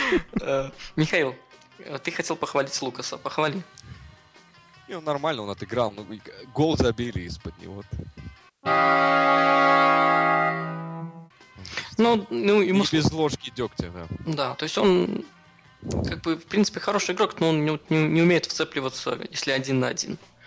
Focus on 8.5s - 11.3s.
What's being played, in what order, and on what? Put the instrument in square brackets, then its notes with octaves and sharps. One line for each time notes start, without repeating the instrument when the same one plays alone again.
[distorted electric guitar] E3 [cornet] C#4 [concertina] G4 D#5 F5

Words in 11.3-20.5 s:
Ну, ну ему... И без ложки дегтя, да. Да, то есть он как бы, в принципе, хороший игрок, но он не, не- не умеет вцепливаться, если один на один.